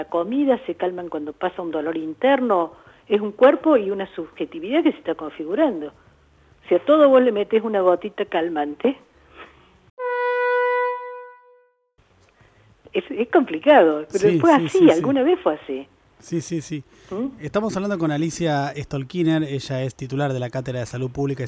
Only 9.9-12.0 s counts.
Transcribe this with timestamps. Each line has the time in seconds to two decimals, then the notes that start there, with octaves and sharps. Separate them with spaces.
10.00 B4